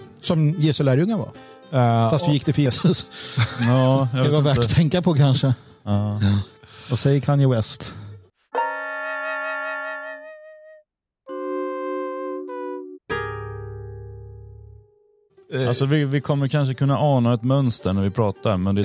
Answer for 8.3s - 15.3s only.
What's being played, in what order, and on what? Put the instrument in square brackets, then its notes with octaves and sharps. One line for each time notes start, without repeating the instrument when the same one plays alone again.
[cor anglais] C#4 [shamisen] B4 C5 A#5 [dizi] D#5 [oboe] A5
[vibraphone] D4 F#4 [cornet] C5
[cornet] B4
[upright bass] C#2 G#2 [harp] G4 G#4 A#4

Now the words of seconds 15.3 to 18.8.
Alltså vi, vi kommer kanske kunna ana ett mönster när vi pratar, men det är